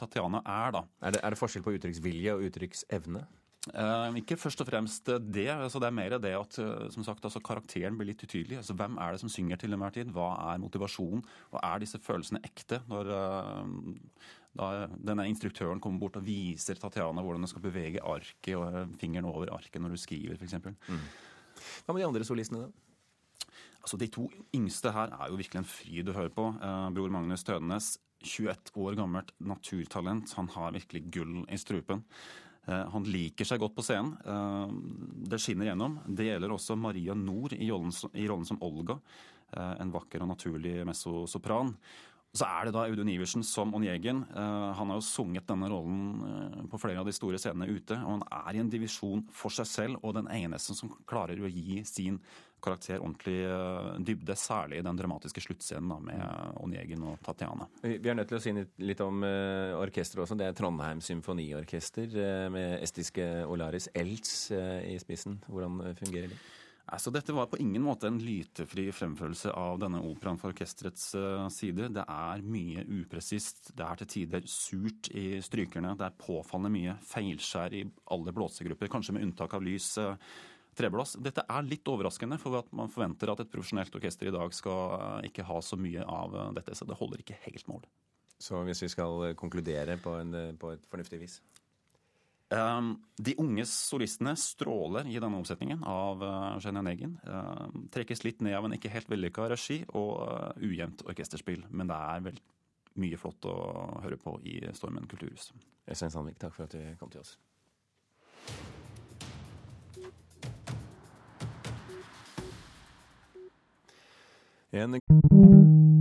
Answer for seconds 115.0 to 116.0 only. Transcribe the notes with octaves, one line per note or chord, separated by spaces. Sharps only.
D#3
D3
D#3 G3
F3
D#3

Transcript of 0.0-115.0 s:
Tatjana er. da. Er det, er det forskjell på uttrykksvilje og uttrykksevne? Uh, ikke først og fremst det. altså Det er mer det at som sagt, altså karakteren blir litt utydelig. altså Hvem er det som synger til enhver tid? Hva er motivasjonen? Og er disse følelsene ekte? Når da denne instruktøren kommer bort og viser Tatjana hvordan du skal bevege arket og fingeren over arket når du skriver, f.eks. Mm. Hva med de andre solistene, da? Altså De to yngste her er jo virkelig en fryd å høre på. bror Magnus Tødenes, 21 år gammelt naturtalent. Han har virkelig gull i strupen. Eh, han liker seg godt på scenen. Eh, det skinner gjennom. Det gjelder også Maria Nord i rollen som Olga, eh, en vakker og naturlig mezzosopran. Så er det da Audun Iversen som Onjegen. Eh, han har jo sunget denne rollen eh, på flere av de store scenene ute. Og han er i en divisjon for seg selv og den eneste som klarer å gi sin karakter ordentlig eh, dybde. Særlig i den dramatiske sluttscenen med Onjegen og Tatjana. Vi er nødt til å si litt om orkesteret også. Det er Trondheim Symfoniorkester med estiske Olaris Elts i spissen. Hvordan fungerer det? Altså, dette var på ingen måte en lytefri fremførelse av denne operaen fra orkesterets uh, side. Det er mye upresist, det er til tider surt i strykerne, det er påfallende mye feilskjær i alle blåsegrupper, kanskje med unntak av lys. Uh, treblås. Dette er litt overraskende, for man forventer at et profesjonelt orkester i dag skal uh, ikke ha så mye av dette, så det holder ikke helt mål. Så hvis vi skal konkludere på, en, på et fornuftig vis? Ehm, de unge solistene stråler i denne omsetningen av Eugenia eh, Negin. Ehm, trekkes litt ned av en ikke helt vellykka regi og eh, ujevnt orkesterspill. Men det er vel mye flott å høre på i Stormen kulturhus. Øystein Sandvik, takk for at du kom til oss. En